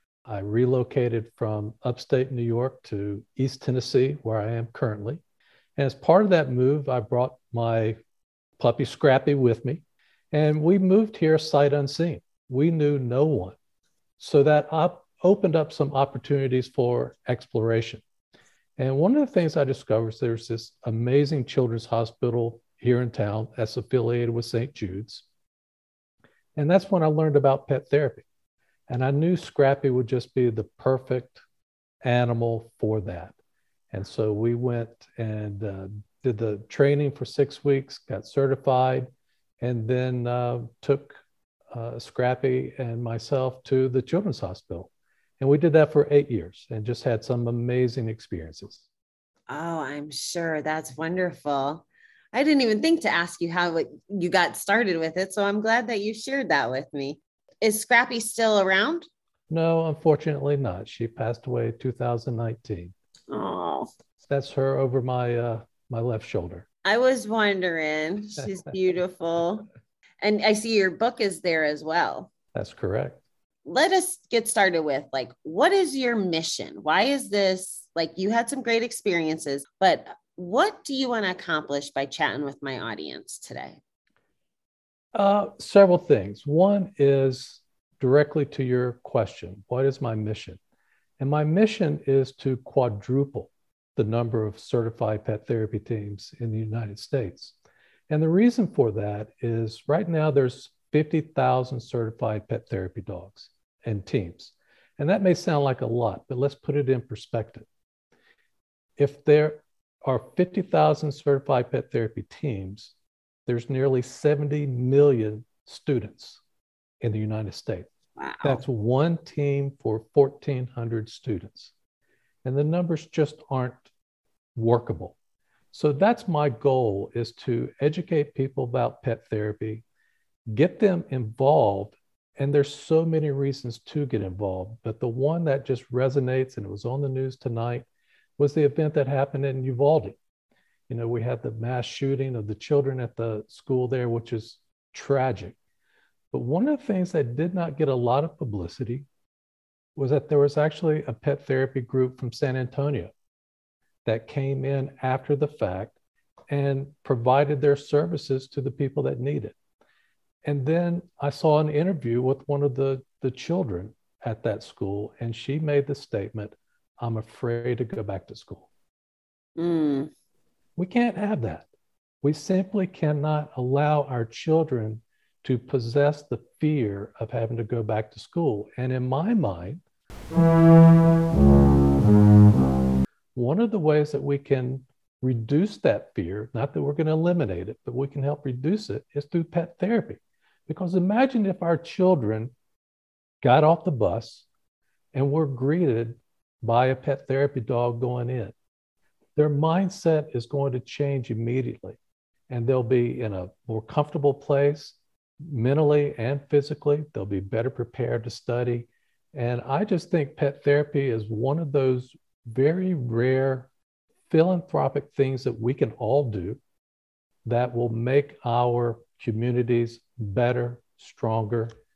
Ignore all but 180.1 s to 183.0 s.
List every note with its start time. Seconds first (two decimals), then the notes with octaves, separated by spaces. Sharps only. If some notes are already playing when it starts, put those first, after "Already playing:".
180.34 E3
181.34 C#2
182.03 G#2
182.55 C2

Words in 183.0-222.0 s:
one of the ways that we can reduce that fear, not that we're going to eliminate it, but we can help reduce it, is through pet therapy. Because imagine if our children got off the bus and were greeted by a pet therapy dog going in. Their mindset is going to change immediately, and they'll be in a more comfortable place mentally and physically. They'll be better prepared to study. And I just think pet therapy is one of those very rare philanthropic things that we can all do that will make our communities better, stronger,